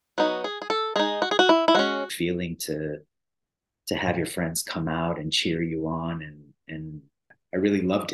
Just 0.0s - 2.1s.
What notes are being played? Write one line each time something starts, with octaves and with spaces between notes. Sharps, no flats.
F#3 B3 D#4 F#4
G#4
G#4
A4
G#3 D#4 G#4
F#4
G#4
F#4
E4
E4
G#3 C#4 F#4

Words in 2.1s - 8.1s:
feeling to to have your friends come out and cheer you on and and I really loved